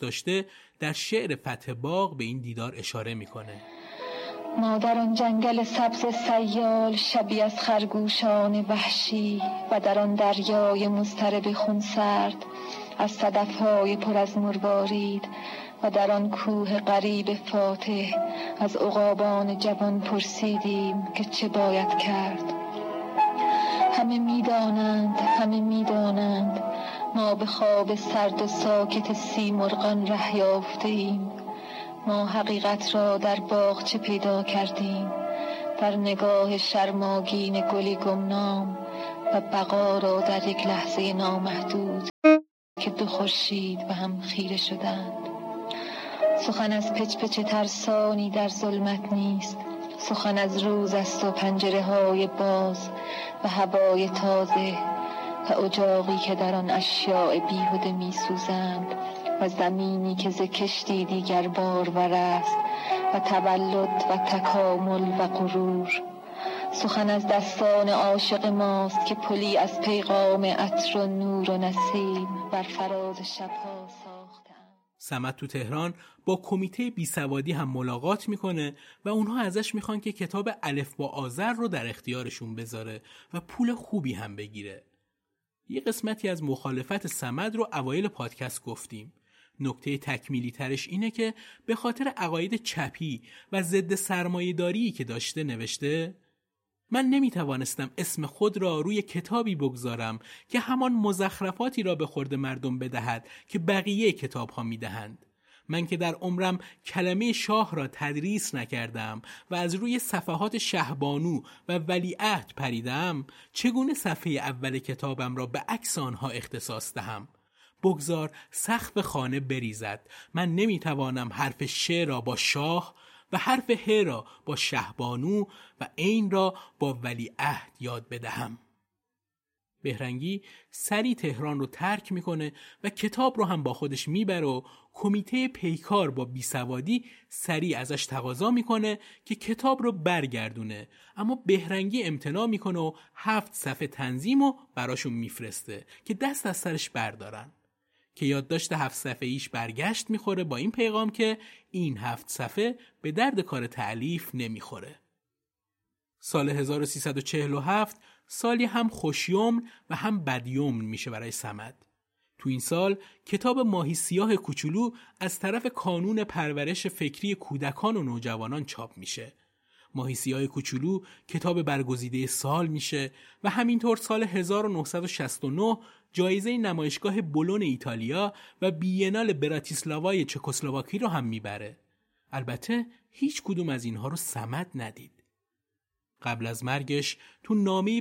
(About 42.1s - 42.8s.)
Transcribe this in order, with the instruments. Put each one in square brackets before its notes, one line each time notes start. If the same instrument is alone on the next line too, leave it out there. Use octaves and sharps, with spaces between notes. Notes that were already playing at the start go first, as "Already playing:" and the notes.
[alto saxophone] D#4